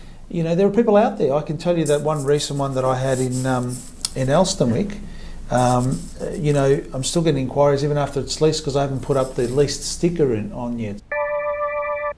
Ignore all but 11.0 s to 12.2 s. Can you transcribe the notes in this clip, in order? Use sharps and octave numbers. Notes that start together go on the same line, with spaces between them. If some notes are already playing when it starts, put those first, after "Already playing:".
D5 A5 B5 D6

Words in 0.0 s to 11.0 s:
you know there are people out there. I can tell you that one recent one that I had in um, in Elsternwick. Um, uh, you know, I'm still getting inquiries even after it's leased because I haven't put up the leased sticker in, on yet.